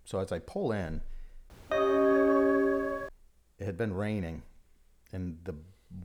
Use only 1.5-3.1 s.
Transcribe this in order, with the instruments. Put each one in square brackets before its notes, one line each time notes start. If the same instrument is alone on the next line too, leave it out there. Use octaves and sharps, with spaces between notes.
[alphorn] C#4 [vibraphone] G4 [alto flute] C#5 [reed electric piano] D#5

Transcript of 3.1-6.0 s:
it had been raining, and the